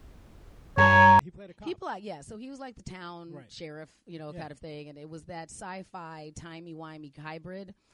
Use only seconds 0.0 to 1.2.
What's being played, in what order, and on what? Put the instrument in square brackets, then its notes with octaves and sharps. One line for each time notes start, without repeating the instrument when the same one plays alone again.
[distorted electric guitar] G2 [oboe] C#5 [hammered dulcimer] A#5